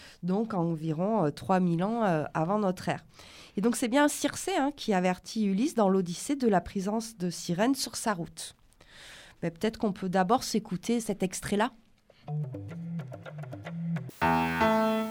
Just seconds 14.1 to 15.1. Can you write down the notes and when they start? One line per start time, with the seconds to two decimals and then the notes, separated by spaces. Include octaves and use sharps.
14.22 E2
14.61 A3